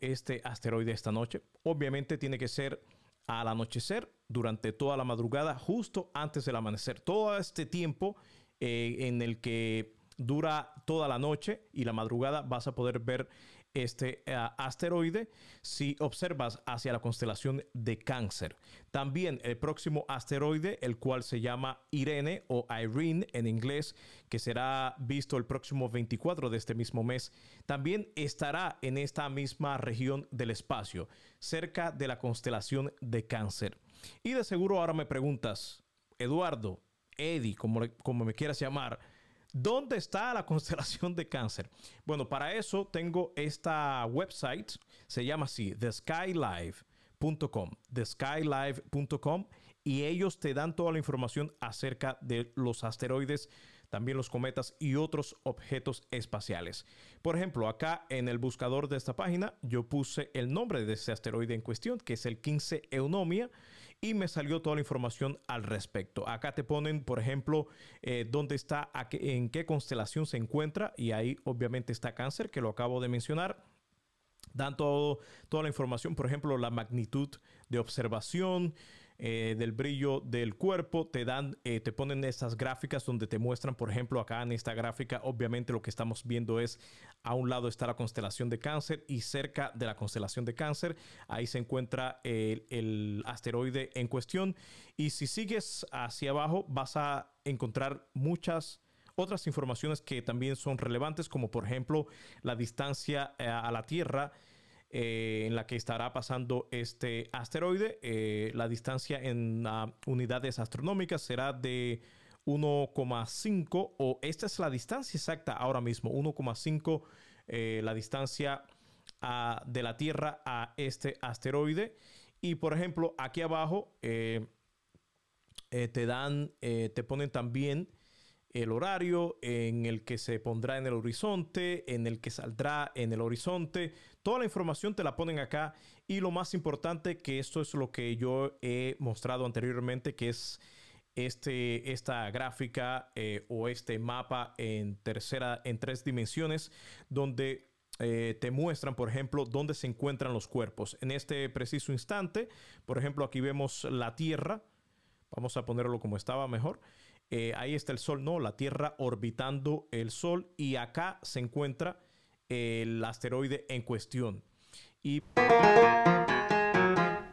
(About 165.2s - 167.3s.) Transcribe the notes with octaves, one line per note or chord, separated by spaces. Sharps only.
A#2 B3
A#3
F3 G#3
A#3
A#2
F3
B2 G#3
G#3
A#2 F#3
F3 G#3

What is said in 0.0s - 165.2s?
este asteroide esta noche? Obviamente tiene que ser al anochecer, durante toda la madrugada, justo antes del amanecer. Todo este tiempo eh, en el que dura toda la noche y la madrugada vas a poder ver este eh, asteroide si observas hacia la constelación de cáncer. También el próximo asteroide, el cual se llama Irene o Irene en inglés, que será visto el próximo 24 de este mismo mes, también estará en esta misma región del espacio, cerca de la constelación de cáncer. Y de seguro ahora me preguntas, Eduardo, Eddie, como, como me quieras llamar, ¿Dónde está la constelación de cáncer? Bueno, para eso tengo esta website, se llama así, theskylive.com, theskylive.com, y ellos te dan toda la información acerca de los asteroides también los cometas y otros objetos espaciales. Por ejemplo, acá en el buscador de esta página yo puse el nombre de ese asteroide en cuestión, que es el 15 Eunomia, y me salió toda la información al respecto. Acá te ponen, por ejemplo, eh, dónde está, en qué constelación se encuentra, y ahí obviamente está cáncer, que lo acabo de mencionar dan todo, toda la información, por ejemplo, la magnitud de observación, eh, del brillo del cuerpo, te dan, eh, te ponen estas gráficas donde te muestran, por ejemplo, acá en esta gráfica, obviamente lo que estamos viendo es a un lado está la constelación de cáncer y cerca de la constelación de cáncer, ahí se encuentra el, el asteroide en cuestión. Y si sigues hacia abajo, vas a encontrar muchas otras informaciones que también son relevantes, como por ejemplo la distancia eh, a la Tierra eh, en la que estará pasando este asteroide. Eh, la distancia en unidades astronómicas será de 1,5 o esta es la distancia exacta ahora mismo, 1,5 la distancia de la Tierra a este asteroide. Y por ejemplo, aquí abajo te dan, te ponen también el horario en el que se pondrá en el horizonte, en el que saldrá en el horizonte. Toda la información te la ponen acá y lo más importante que esto es lo que yo he mostrado anteriormente, que es este, esta gráfica eh, o este mapa en tercera, en tres dimensiones, donde eh, te muestran, por ejemplo, dónde se encuentran los cuerpos. En este preciso instante, por ejemplo, aquí vemos la Tierra Vamos a ponerlo como estaba mejor. Eh, ahí está el Sol, no, la Tierra orbitando el Sol y acá se encuentra el asteroide en cuestión. Y